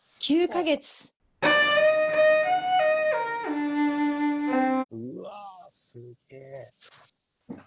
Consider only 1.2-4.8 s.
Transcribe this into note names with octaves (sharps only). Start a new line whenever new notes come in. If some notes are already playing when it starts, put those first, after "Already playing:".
D5
D#5
D#5
F#5
D#5
A#4
D4
C4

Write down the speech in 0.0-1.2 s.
9ヶ月。